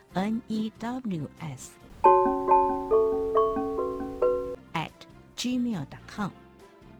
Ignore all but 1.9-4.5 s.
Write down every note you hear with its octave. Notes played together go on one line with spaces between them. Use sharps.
F#4 C#5 A5
C#4
F#4 C#5 A5
C#4
A4 E5 C#6
C#4
A4 E5 C#6
C#4
F#4 B4
C#4
F#4 B4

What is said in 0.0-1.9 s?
n e w s